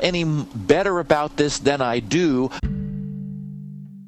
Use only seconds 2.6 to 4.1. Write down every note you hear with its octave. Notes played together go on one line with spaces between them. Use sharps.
D3 G3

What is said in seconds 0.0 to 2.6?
any better about this than I do,